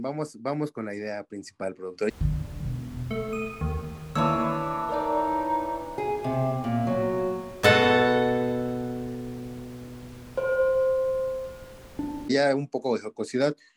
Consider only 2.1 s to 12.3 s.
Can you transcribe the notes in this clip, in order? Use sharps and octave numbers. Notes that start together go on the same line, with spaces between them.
D3
E1
A3
D#6
D#2
D#3 E3 A#3 D4 C#5 E6
D#4 A#4 D5
G#4
C3
A#2
F#3
B2 A4 F#5
C5
D4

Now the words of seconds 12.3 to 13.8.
Ya un poco de jocosidad.